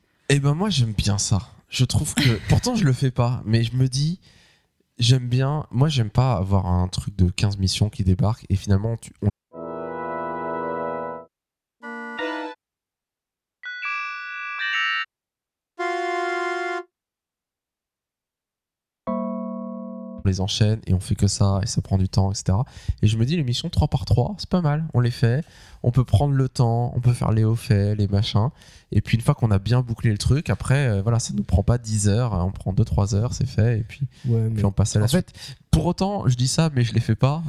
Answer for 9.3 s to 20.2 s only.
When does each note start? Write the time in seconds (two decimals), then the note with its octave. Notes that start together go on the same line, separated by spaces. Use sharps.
9.54 E2 A#2 B4 E5
11.83 A#3 D4 B5
12.19 D#4 E4 B4 F5 A5 A#5
13.63 F#6 B6
13.82 D6 G#6 D7 E7
14.59 D6 G6 A6 A#6 E7 F#7
14.73 E6 A#6 B6 C#7 F7
15.79 F4 F#4 F5 C6
19.07 G3 A#3 C5 E5 B5 C#6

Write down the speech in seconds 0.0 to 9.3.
Eh ben moi j'aime bien ça. Je trouve que pourtant je le fais pas, mais je me dis j'aime bien. Moi j'aime pas avoir un truc de 15 missions qui débarquent et finalement tu- on